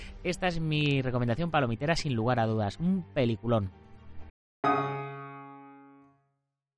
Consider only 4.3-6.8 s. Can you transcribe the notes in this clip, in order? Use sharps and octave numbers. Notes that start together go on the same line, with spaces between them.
C#3 D#6